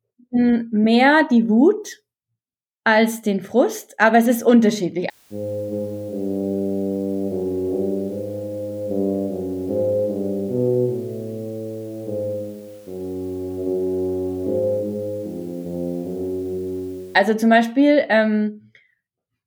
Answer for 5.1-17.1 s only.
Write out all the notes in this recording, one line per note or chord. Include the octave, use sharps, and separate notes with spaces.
G#2
G#2
G2
F#2
G2
G#2
G2
F#2
G#2
G2
B2
A2
G#2
F#2
F#2
G#2
G#2
F2
F2
F#2
F#2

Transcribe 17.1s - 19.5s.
Also zum Beispiel, ähm,